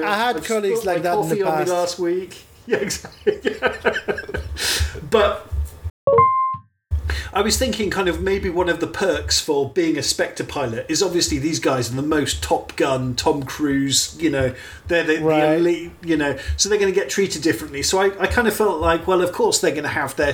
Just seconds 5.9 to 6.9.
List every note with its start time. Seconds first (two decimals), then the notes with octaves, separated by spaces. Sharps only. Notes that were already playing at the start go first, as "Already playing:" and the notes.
6.07 C#5
6.13 A#4
6.18 C6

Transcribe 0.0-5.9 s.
I had I've colleagues like that in the coffee on me past. last week. Yeah, exactly. but